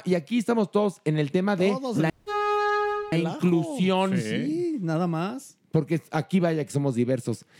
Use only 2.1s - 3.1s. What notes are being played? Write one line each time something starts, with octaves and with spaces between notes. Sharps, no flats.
G#4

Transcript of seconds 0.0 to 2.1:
Y aquí estamos todos en el tema de Todos la